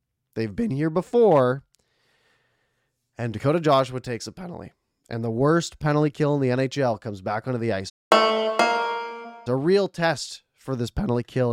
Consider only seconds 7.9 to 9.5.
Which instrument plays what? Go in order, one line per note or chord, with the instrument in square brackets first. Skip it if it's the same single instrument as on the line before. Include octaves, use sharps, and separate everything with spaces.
[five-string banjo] A3
A#3